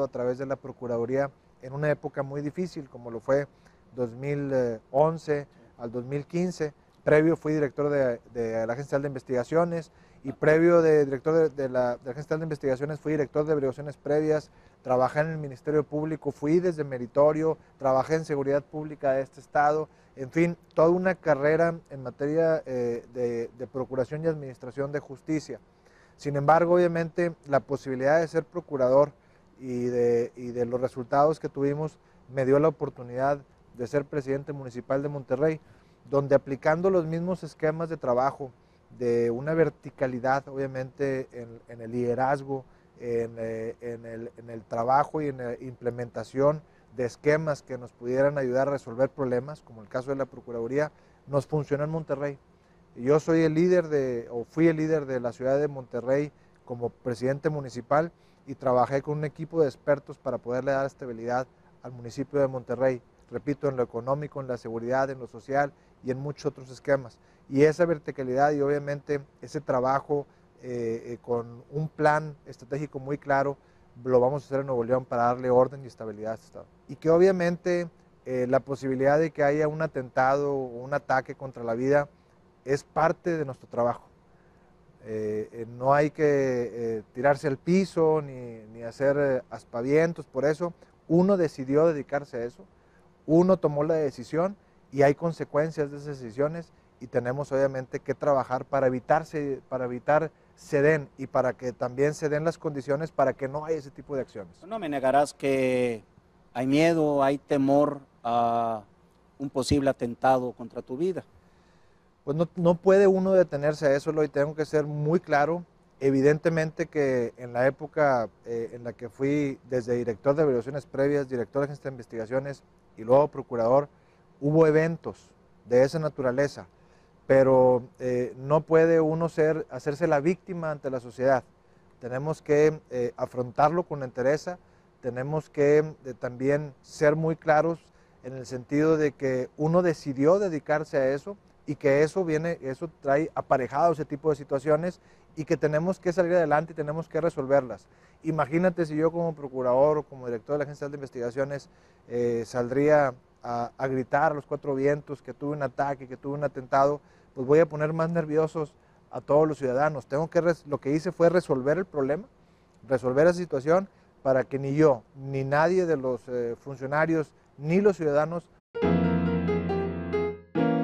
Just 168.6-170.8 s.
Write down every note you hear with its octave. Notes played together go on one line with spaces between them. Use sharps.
A#4
F2 E3 A#3 E4 G#4
A#4
A#4
G#4
G4
G#4
E3 A#3 C#4 A#4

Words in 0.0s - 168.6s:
a través de la Procuraduría en una época muy difícil, como lo fue 2011 al 2015. Previo fui director de, de la Agencia de Investigaciones y previo de director de, la, de Agencia de Investigaciones fui director de averiguaciones previas, trabajé en el Ministerio Público, fui desde meritorio, trabajé en seguridad pública de este estado, en fin, toda una carrera en materia eh, de, procuración y administración de justicia. Sin embargo, obviamente, la posibilidad de ser procurador y de, y de los resultados que tuvimos me dio la oportunidad de ser presidente municipal de Monterrey, donde aplicando los mismos esquemas de trabajo, de una verticalidad, obviamente, en, el liderazgo, eh, en, el, trabajo y en la implementación de esquemas que nos pudieran ayudar a resolver problemas, como el caso de la Procuraduría, nos funcionó en Monterrey. Yo soy el líder de, o fui el líder de la ciudad de Monterrey como presidente municipal y trabajé con un equipo de expertos para poderle dar estabilidad al municipio de Monterrey repito, en lo económico, en la seguridad, en lo social y en muchos otros esquemas. Y esa verticalidad y obviamente ese trabajo eh, eh, con un plan estratégico muy claro, lo vamos a hacer en Nuevo León para darle orden y estabilidad a este Estado. Y que obviamente eh, la posibilidad de que haya un atentado o un ataque contra la vida es parte de nuestro trabajo. no hay que tirarse al piso ni, ni hacer aspavientos por eso. Uno decidió dedicarse a eso uno tomó la decisión y hay consecuencias de esas decisiones y tenemos obviamente que trabajar para evitarse, para evitar se den y para que también se den las condiciones para que no haya ese tipo de acciones. No me negarás que hay miedo, hay temor a un posible atentado contra tu vida. Pues no, puede uno detenerse a eso, y tengo que ser muy claro. Evidentemente que en la época eh, en la que fui desde director de averiguaciones previas, director de agencia de investigaciones, y luego procurador, hubo eventos de esa naturaleza, pero eh, no puede uno ser, hacerse la víctima ante la sociedad. Tenemos que eh, afrontarlo con entereza, tenemos que eh, también ser muy claros en el sentido de que uno decidió dedicarse a eso y que eso viene, eso trae aparejado ese tipo de situaciones y que tenemos que salir adelante y tenemos que resolverlas. Imagínate si yo como procurador o como director de la Agencia de Investigaciones eh, saldría a, gritar a los cuatro vientos que tuve un ataque, que tuve un atentado, pues voy a poner más nerviosos a todos los ciudadanos. Tengo que lo que hice fue resolver el problema, resolver esa situación para que ni yo, ni nadie de los eh, funcionarios, ni los ciudadanos